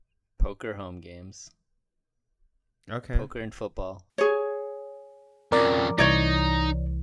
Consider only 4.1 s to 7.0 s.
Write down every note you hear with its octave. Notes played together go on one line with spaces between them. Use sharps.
G#4 C#5
F2 C#3 A#4 D5
C2 E3 D#4 C#5 D5